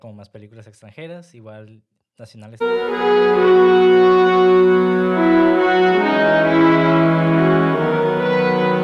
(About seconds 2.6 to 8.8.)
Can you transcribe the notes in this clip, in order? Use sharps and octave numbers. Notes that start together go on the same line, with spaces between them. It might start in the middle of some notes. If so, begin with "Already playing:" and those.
Already playing: F#3 B3 A#4
G#4
F#4
F#3 B3
E4
F#4
E3 G#3 C#4 D#4
E4
F#4
D#3 F#3 B3 A#4
B4